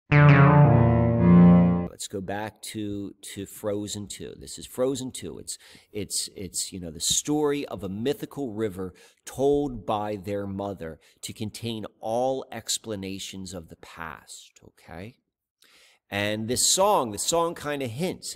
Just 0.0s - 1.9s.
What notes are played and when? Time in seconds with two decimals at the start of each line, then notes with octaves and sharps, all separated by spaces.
0.11 F2 D3
0.29 C#3
0.46 D3
0.64 E2 A#2
1.17 F2